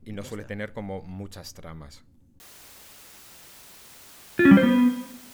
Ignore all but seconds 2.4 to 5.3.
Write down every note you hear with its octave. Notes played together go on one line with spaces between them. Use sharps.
F4
C#4
G3
C5
B3